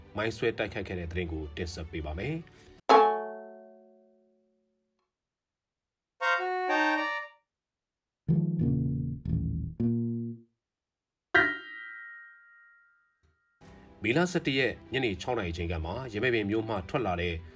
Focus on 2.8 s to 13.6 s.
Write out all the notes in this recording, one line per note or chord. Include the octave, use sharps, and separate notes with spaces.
F#3 A3 G#5
C5 F5 A#5 C#6
F#4
D#4 C#5 G5 A5 A#5
D5 A#5
D#3 F3 G#3
E1 A#2 C#3
D#1 A1
A#2
F6 G6 A#6 B6